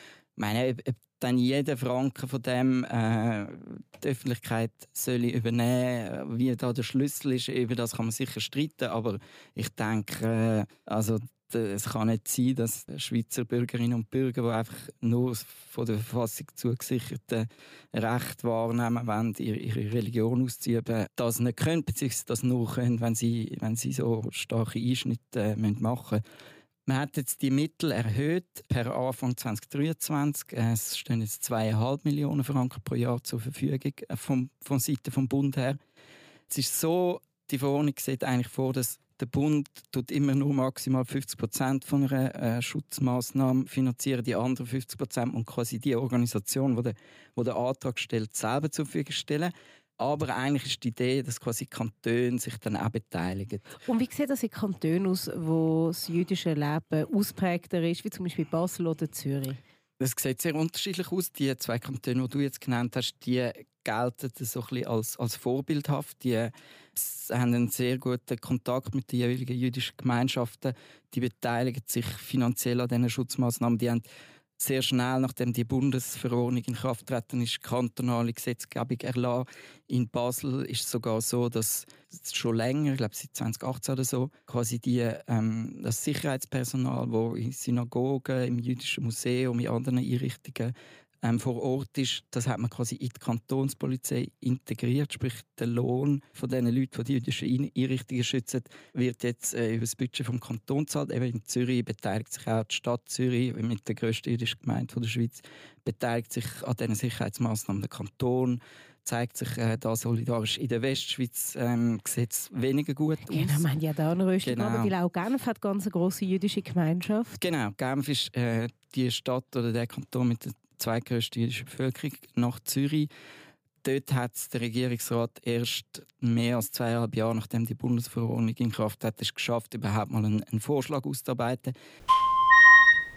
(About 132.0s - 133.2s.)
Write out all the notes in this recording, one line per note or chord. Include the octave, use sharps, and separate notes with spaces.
C6
A#6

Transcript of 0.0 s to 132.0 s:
Ich meine, ob, dann jeder Franken von dem äh, die Öffentlichkeit soll übernehmen, wie da der Schlüssel ist, über das kann man sicher streiten, aber ich denke, äh, also es kann nicht sein, dass Schweizer Bürgerinnen und Bürger, die einfach nur von der Verfassung zugesicherte Recht wahrnehmen wollen, ihre Religion auszuüben, das nicht können, beziehungsweise das nur können, wenn sie, wenn sie so starke Einschnitte äh, machen müssen. Man hat jetzt die Mittel erhöht per Anfang 2023. Es stehen jetzt zweieinhalb Millionen Franken pro Jahr zur Verfügung äh, vom, von Seite vom Bund her. Es ist so, die Verordnung sieht eigentlich vor, dass der Bund tut immer nur maximal 50 Prozent von einer äh, Schutzmaßnahme finanzieren, die anderen 50 Prozent und quasi die Organisation, die den, den Antrag stellt, selber zur Verfügung stellen. Aber eigentlich ist die Idee, dass quasi Kantone sich dann auch beteiligen. Und wie sieht das in Kantonen aus, wo das jüdische Leben ausprägter ist, wie zum Beispiel Basel oder Zürich? Das sieht sehr unterschiedlich aus. Die zwei Kantone, die du jetzt genannt hast, die gelten so ein bisschen als, als vorbildhaft. Die haben einen sehr guten Kontakt mit den jeweiligen jüdischen Gemeinschaften. Die beteiligen sich finanziell an diesen Schutzmaßnahmen. Die haben sehr schnell, nachdem die Bundesverordnung in Kraft treten ist, kantonale Gesetzgebung erlassen. In Basel ist es sogar so, dass schon länger, ich glaube seit 2018 oder so, quasi die, ähm, das Sicherheitspersonal, das in Synagogen, im Jüdischen Museum, in anderen Einrichtungen ähm, vor Ort ist, das hat man quasi in die Kantonspolizei integriert, sprich der Lohn von den Leuten, die die jüdischen Einrichtungen schützen, wird jetzt äh, über das Budget vom Kanton gezahlt. Eben in Zürich beteiligt sich auch die Stadt Zürich mit der grössten jüdischen Gemeinde der Schweiz, beteiligt sich an diesen Sicherheitsmaßnahmen der Kanton zeigt sich äh, da solidarisch. In der Westschweiz ähm, sieht weniger gut aus. Genau, haben ja da eine Röstung, genau. weil auch Genf hat ganz eine grosse jüdische Gemeinschaft. Genau, Genf ist äh, die Stadt oder der Kanton mit der zweitgrößte jüdische Bevölkerung nach Zürich. Dort hat der Regierungsrat erst mehr als zweieinhalb Jahre, nachdem die Bundesverordnung in Kraft hat, es geschafft, überhaupt mal einen, einen Vorschlag auszuarbeiten.